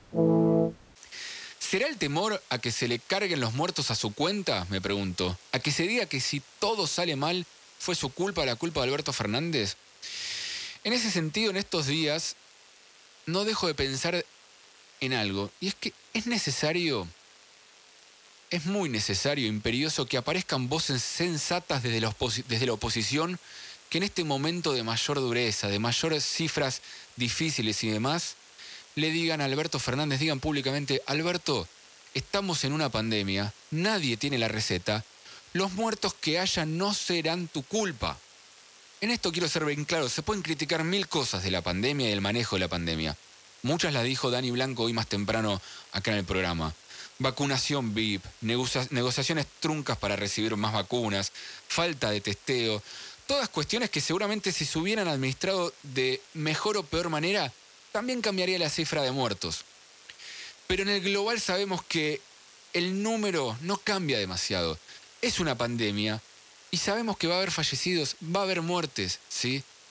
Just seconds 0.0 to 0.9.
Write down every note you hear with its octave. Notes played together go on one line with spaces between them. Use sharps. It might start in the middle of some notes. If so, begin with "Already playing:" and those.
A2 E3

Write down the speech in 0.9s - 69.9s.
¿Será el temor a que se le carguen los muertos a su cuenta? Me pregunto. ¿A que se diga que si todo sale mal fue su culpa, la culpa de Alberto Fernández? En ese sentido, en estos días, no dejo de pensar en algo. Y es que es necesario, es muy necesario, imperioso, que aparezcan voces sensatas desde la, oposición que en este momento de mayor dureza, de mayores cifras difíciles y demás, le digan a Alberto Fernández, digan públicamente, Alberto, estamos en una pandemia, nadie tiene la receta, los muertos que haya no serán tu culpa. En esto quiero ser bien claro, se pueden criticar mil cosas de la pandemia y el manejo de la pandemia. Muchas las dijo Dani Blanco hoy más temprano acá en el programa. Vacunación VIP, negociaciones truncas para recibir más vacunas, falta de testeo, todas cuestiones que seguramente si se hubieran administrado de mejor o peor manera, también cambiaría la cifra de muertos. Pero en el global sabemos que el número no cambia demasiado. Es una pandemia y sabemos que va a haber fallecidos, va a haber muertes, ¿sí?